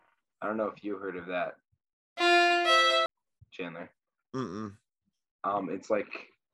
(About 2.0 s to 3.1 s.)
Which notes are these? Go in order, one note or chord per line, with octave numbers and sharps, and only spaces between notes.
F4
C5 E5